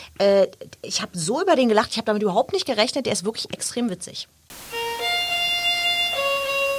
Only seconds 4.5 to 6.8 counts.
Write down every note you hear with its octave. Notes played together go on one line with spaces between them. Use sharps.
A#4
F5
F5
C#5
C#5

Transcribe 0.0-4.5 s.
äh, ich habe so über den gelacht, ich habe damit überhaupt nicht gerechnet, der ist wirklich extrem witzig.